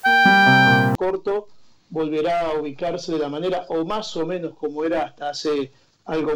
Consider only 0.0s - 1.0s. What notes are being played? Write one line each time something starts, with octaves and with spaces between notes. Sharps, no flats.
A#3 G5
G3
C3
A#2